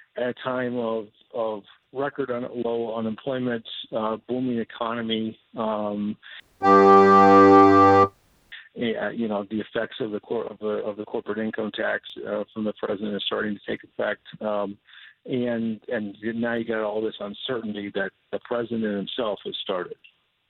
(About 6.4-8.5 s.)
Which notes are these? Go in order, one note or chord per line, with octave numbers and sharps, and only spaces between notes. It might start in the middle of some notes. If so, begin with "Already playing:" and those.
G2 G4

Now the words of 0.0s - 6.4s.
at a time of of record un- low unemployment, uh, booming economy, um,